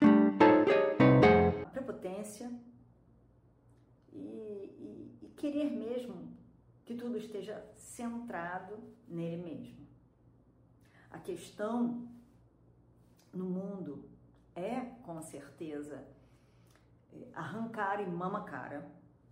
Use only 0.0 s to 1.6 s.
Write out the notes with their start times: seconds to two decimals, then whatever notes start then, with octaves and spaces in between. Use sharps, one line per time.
0.02 G3 A3 D4
0.40 D#4 F4 A4 C5 C#5 A5
0.67 G4 G#4 C#5 D#5
1.00 C2 C4 D#4 B4 C#5
1.22 F2 A3 G#4 C5 F#5